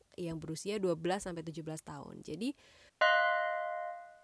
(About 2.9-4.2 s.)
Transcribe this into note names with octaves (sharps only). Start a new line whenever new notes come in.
D#5 F5 C6 F#6 B6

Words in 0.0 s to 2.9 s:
yang berusia 12 sampai 17 tahun. Jadi